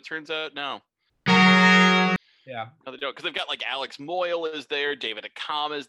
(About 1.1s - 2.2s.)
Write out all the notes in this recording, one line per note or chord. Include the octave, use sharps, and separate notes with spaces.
F#3 F#4 G#4 A#4